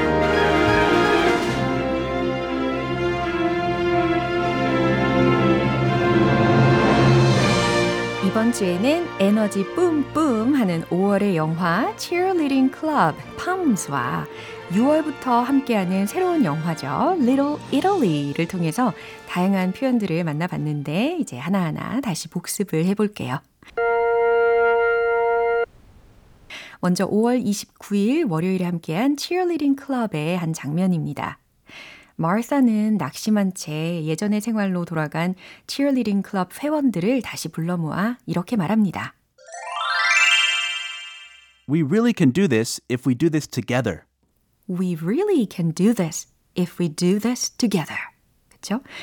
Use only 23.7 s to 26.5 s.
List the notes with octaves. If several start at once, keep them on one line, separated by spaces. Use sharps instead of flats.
A#4 F5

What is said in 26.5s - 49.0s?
먼저 5월 29일 월요일에 함께한 Cheerleading Club의 한 장면입니다. 마르사는 낙심한 채 예전의 생활로 돌아간 Cheerleading Club 회원들을 다시 불러 모아 이렇게 말합니다. We really can do this if we do this together. We really can do this if we do this together. 그렇죠?